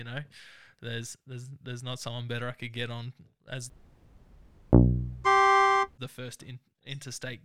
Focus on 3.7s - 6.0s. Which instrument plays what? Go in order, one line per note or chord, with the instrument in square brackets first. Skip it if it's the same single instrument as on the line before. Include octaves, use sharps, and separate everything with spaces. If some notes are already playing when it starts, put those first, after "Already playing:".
[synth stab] B1
[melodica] G4 C6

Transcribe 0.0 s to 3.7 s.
know, there's there's there's not someone better I could get on as